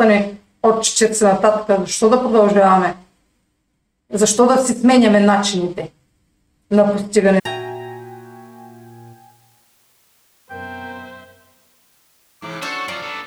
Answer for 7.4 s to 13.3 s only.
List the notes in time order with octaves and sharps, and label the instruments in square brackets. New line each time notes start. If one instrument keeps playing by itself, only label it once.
[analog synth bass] A#2 [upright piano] F#4 E5 [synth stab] G5 G#5 [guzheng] A#5
[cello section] F#2 B2 [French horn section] B3 C4 A#4 [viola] C5 E5 [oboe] G5
[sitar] G#2 C3 E3 [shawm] D6
[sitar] C#4 C5 [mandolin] D4 C#5 C#6 [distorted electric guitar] F#4 [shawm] A4
[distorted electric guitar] F#2 F3 [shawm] F4 [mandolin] D5 A#5
[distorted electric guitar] B3 D4 [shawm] A4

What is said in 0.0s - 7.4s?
ни от 40 нататък, защо да продължаваме? Защо да си сменяме начините на постигане